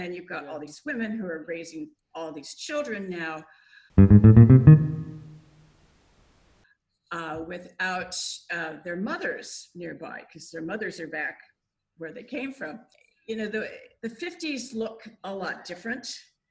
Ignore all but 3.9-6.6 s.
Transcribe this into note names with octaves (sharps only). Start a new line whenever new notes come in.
G2
G#2
A2
A#2
C3
D#3